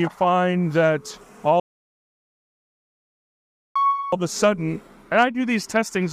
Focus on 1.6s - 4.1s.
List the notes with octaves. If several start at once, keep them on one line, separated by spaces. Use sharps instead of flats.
C#6